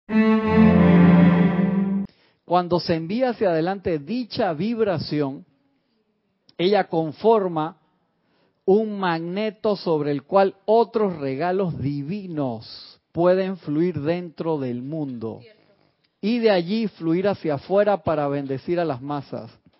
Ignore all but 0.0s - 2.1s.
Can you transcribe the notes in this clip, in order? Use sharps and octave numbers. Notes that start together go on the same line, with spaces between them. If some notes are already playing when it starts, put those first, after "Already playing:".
A3
F2 D3 F3 A3
G3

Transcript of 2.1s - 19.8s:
Cuando se envía hacia adelante dicha vibración, ella conforma un magneto sobre el cual otros regalos divinos pueden fluir dentro del mundo y de allí fluir hacia afuera para bendecir a las masas.